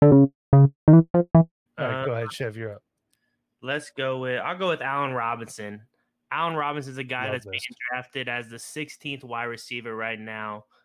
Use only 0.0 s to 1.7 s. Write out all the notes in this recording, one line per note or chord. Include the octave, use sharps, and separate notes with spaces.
D3
C#3
C#3
D#3
E3
F3
E3